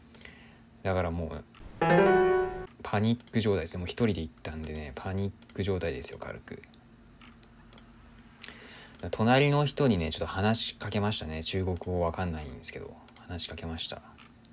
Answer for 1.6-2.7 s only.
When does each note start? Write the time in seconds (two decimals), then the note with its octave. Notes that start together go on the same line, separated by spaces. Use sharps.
1.82 E3
1.90 F3
1.98 G3
2.06 F#4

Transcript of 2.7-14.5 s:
パニック状態ですよ。もう一人で行ったんでねパニック状態ですよ軽く。隣の人にねちょっと話しかけましたね。中国語わかんないんですけど話しかけました。